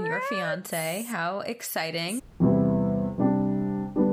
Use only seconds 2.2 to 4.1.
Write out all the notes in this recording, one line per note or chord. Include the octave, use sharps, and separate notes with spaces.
E2 C3 G3 B3 E4
C3 G3 D4 G4
D3 G3 B3 D4 G4